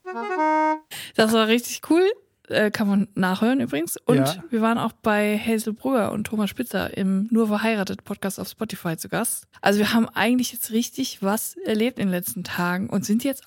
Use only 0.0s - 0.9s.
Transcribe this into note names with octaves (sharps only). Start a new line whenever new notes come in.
F#4
A#3
G#4
F#4
D#4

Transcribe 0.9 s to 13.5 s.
Das war richtig cool. Äh, kann man nachhören übrigens. Und Ja. wir waren auch bei Hazel Brügger und Thomas Spitzer im Nur verheiratet Podcast auf Spotify zu Gast. Also wir haben eigentlich jetzt richtig was erlebt in den letzten Tagen und sind jetzt